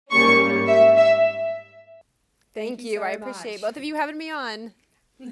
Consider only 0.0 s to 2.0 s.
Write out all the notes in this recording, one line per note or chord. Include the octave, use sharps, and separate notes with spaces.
G#2 G3 A#3 C#4 C#6
E5
E5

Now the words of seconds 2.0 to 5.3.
Thank, you you. so I appreciate much. both of you having me on.